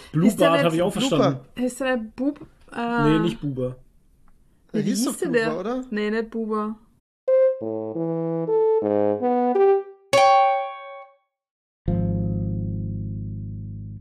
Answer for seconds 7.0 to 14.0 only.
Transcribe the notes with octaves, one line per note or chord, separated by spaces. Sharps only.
C5
A2
E3
A4
G#2
B3
G4
C#5 G5
G#1 F3